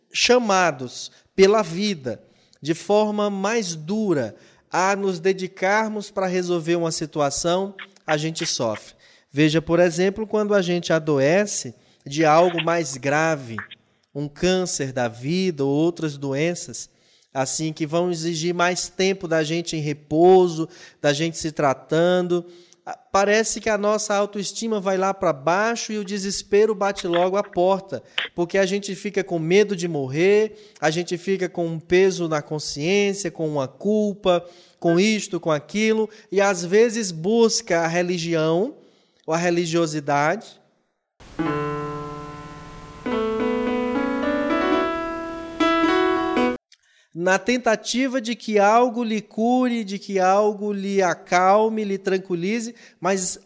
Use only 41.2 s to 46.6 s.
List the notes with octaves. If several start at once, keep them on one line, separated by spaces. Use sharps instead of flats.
E3
D3
B3
A3
B3
B3
C#4
D4
E4
F#4
E4
E4
E4
F#4
F#4
B3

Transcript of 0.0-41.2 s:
chamados pela vida de forma mais dura a nos dedicarmos para resolver uma situação, a gente sofre. Veja, por exemplo, quando a gente adoece de algo mais grave, um câncer da vida ou outras doenças, assim que vão exigir mais tempo da gente em repouso, da gente se tratando. Parece que a nossa autoestima vai lá para baixo e o desespero bate logo à porta, porque a gente fica com medo de morrer, a gente fica com um peso na consciência, com uma culpa, com isto, com aquilo, e às vezes busca a religião ou a religiosidade